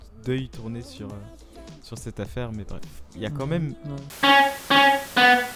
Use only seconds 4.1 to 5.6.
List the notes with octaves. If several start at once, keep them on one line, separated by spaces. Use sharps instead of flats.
C#4
C#4
B3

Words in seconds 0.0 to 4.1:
d'œil tourné sur, euh, sur cette affaire. Mais bref, il y a quand même Non.